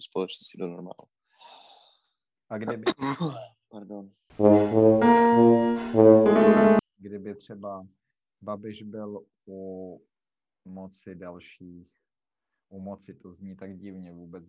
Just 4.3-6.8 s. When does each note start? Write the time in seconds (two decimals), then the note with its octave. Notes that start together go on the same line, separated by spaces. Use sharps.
4.40 G#2
4.72 A2
5.02 A#3
5.33 A#2
5.95 A2
6.26 G#3
6.36 A3
6.47 G#3
6.57 A3